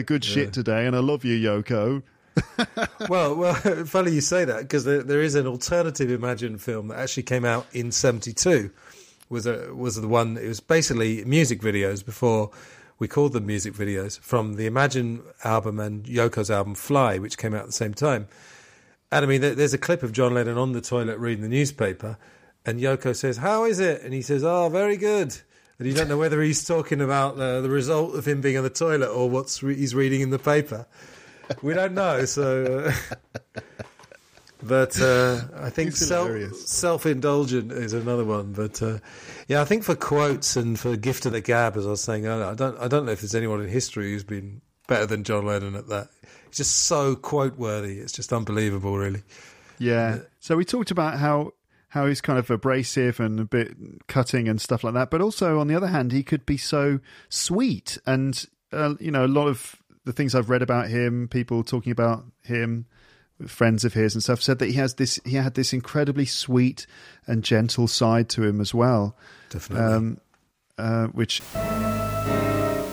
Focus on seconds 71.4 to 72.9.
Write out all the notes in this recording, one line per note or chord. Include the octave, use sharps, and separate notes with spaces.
G#1 G#2 D#3 A3 E5
C#3 G3 C4 D#4